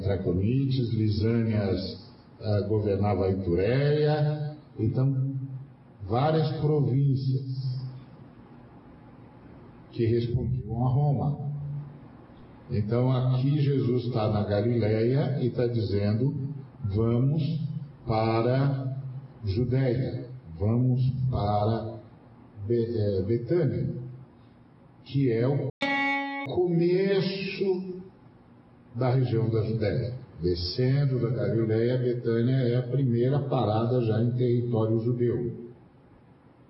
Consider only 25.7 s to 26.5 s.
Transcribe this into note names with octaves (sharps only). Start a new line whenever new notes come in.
C#4